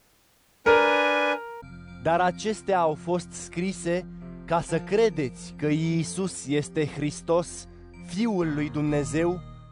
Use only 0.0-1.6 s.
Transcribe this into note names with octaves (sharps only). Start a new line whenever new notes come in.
D4 A#4 B4 G#5